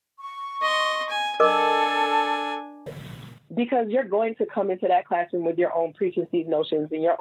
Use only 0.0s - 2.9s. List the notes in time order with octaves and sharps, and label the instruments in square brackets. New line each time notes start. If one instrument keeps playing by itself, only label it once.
[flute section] C#6
[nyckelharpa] D#5 C6
G#5
[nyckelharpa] D4 G#5 [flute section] A4 [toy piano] A#4 D#5 D6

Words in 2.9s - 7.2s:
Because you're going to come into that classroom with your own preconceived notions and your